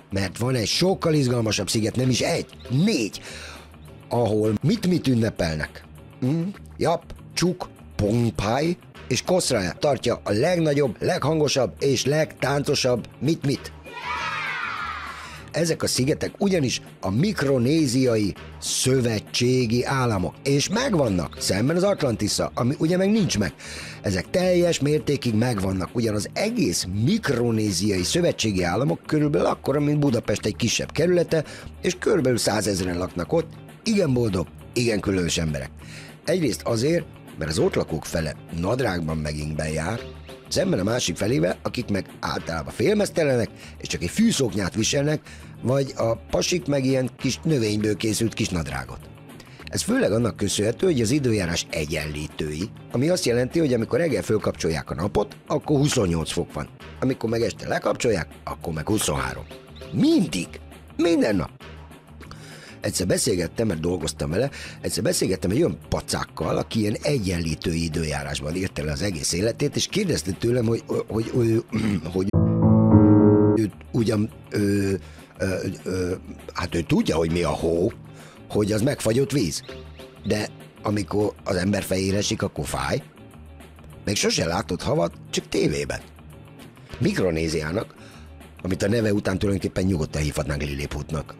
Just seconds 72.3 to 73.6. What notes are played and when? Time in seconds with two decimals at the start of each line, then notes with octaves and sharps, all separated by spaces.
72.33 A1
72.62 A2
72.91 G#2
73.20 G#3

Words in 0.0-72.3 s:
mert van egy sokkal izgalmasabb sziget, nem is egy, négy, ahol mit-mit ünnepelnek. Hm? Jap, Csuk, Pompáj és Koszra tartja a legnagyobb, leghangosabb és legtáncosabb mit-mit. Ezek a szigetek ugyanis a mikronéziai szövetségi államok, és megvannak, szemben az Atlantisza, ami ugye meg nincs meg. Ezek teljes mértékig megvannak, ugyan az egész mikronéziai szövetségi államok körülbelül akkora, mint Budapest egy kisebb kerülete, és körülbelül százezeren laknak ott, igen boldog, igen különös emberek. Egyrészt azért, mert az ott lakók fele nadrágban megint bejár, szemben a másik felével, akik meg általában félmeztelenek, és csak egy fűszoknyát viselnek, vagy a pasik meg ilyen kis növényből készült kis nadrágot. Ez főleg annak köszönhető, hogy az időjárás egyenlítői, ami azt jelenti, hogy amikor reggel fölkapcsolják a napot, akkor 28 fok van. Amikor meg este lekapcsolják, akkor meg 23. Mindig! Minden nap! Egyszer beszélgettem, mert dolgoztam vele, egyszer beszélgettem egy olyan pacákkal, aki ilyen egyenlítő időjárásban írta le az egész életét, és kérdezte tőlem, hogy, hogy, hogy, hogy,